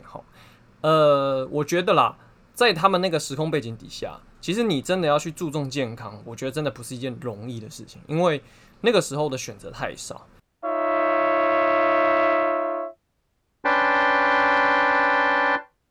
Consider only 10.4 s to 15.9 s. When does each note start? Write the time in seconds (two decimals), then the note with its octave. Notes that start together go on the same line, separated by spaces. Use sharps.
10.64 D#4 F4 C#5 E5
13.65 C#4 D4 B4 G5 A5 C6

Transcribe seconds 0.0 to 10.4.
好，呃，我觉得啦，在他们那个时空背景底下，其实你真的要去注重健康，我觉得真的不是一件容易的事情，因为那个时候的选择太少，